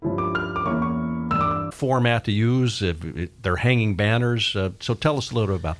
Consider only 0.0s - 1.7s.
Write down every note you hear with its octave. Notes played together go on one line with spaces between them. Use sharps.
G2 F3 C#4 E4
D6
F6
D6
E2 E3 A#3 C#4 E4 C#6
C#6
G2 E3 G3 D4 E6
D6
E6